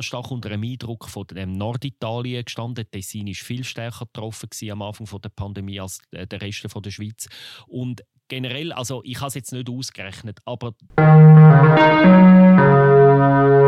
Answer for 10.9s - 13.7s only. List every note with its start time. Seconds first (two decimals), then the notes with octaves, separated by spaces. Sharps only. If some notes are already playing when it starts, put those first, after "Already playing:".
10.98 D#3
11.37 D#3
11.50 C#3
11.63 D#3
11.77 D#4
11.91 D#4
12.04 F#3
12.58 C#3